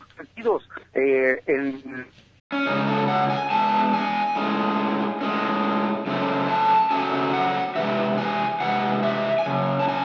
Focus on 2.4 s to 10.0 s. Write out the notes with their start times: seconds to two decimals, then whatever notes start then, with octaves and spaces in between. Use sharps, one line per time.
2.52 C#4
2.65 E2 C#3 G#3 D#4
2.87 A4
3.08 F#5
3.30 G#5
3.50 E2 C#3 G#3 A5
3.93 G#5
4.35 A2 G#3 C#4
5.21 A2 G#3 C#4
6.06 F#2 C#3 A3 C4
6.48 A5
6.91 F#2 C#3 F#3 A3 C4 G#5
7.33 F#5
7.75 C3 E3 G#3 E5
8.18 G#5
8.60 C3 E3 G#3 F#5
9.03 E5
9.39 G#5
9.46 F#2 C#3
9.79 A5
9.88 G#5